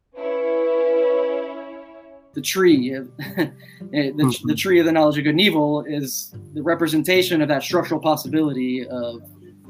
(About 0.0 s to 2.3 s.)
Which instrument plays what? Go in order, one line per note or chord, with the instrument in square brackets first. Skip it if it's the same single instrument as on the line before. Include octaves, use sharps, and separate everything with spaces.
[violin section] C#4 E4 C#5 [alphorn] B4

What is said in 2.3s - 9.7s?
the tree the, the hmm. tree of the knowledge of good and evil is the representation of that structural possibility of